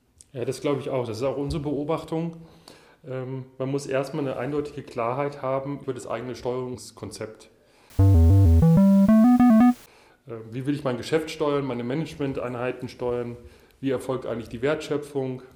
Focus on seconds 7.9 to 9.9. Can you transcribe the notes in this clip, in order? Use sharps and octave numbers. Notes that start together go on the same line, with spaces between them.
G2
E2
G2
E2
E3
G3
A3
B3
B3
A3
B3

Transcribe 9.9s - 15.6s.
Ähm, wie will ich mein Geschäft steuern, meine Managementeinheiten steuern? Wie erfolgt eigentlich die Wertschöpfung?